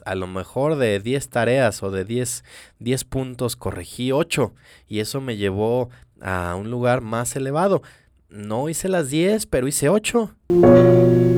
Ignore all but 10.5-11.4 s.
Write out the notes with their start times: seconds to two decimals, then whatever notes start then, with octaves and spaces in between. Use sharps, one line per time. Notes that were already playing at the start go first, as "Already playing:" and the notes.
Already playing: F3
10.63 B2 C#5